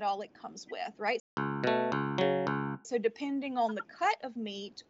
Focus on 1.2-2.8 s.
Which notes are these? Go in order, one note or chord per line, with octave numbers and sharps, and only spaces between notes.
C#2
B2 A3
C#2
C#3 F#3
C#2